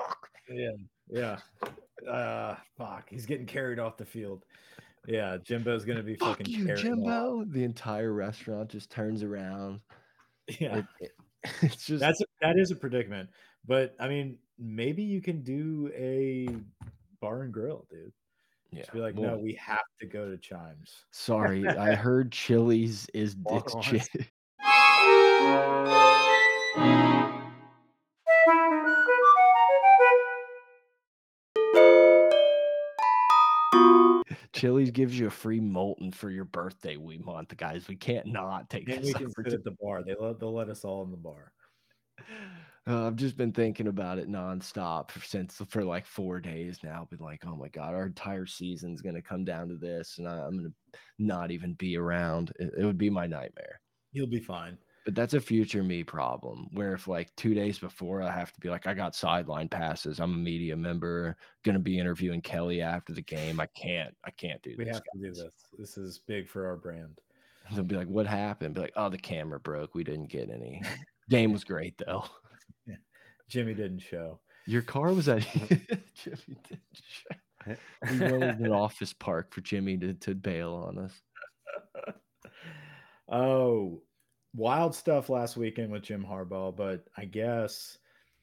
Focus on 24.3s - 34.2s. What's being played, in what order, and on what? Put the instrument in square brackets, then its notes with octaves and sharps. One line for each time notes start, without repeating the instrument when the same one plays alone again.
[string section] G#5 C6 C#6 D#6 E6
G4 A#4 G#5
C#3
A4 C5 A5 D#6
B6
B2 E3 C#4 D#4 E4 G#4
[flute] E5
E4
D#4
F#6
B4
D6
F#5
A#5
C#5
G5
B4
[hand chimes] A4
F4 B4 C5 D#5 C#7
D5
A5 B5
A#5 D#6
B3 F4 F#4 C#6 D#6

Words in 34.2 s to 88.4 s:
Chili's gives you a free molten for your birthday. We month, guys. We can't not take Then we can sit at the bar. They let they'll let us all in the bar. Uh, I've just been thinking about it nonstop for- since for like four days now. Been like, oh my god, our entire season's gonna come down to this, and I, I'm gonna not even be around. It, it would be my nightmare. You'll be fine. But that's a future me problem. Where if like two days before, I have to be like, I got sideline passes. I'm a media member, gonna be interviewing Kelly after the game. I can't. I can't do We this. have to do this. This is big for our brand. They'll be like, what happened? Be like, oh, the camera broke. We didn't get any. Game was great though. Jimmy didn't show. Your car was at Jimmy. didn't show. We wanted an office park for Jimmy to, to bail on us. Oh, wild stuff last weekend with Jim Harbaugh, but I guess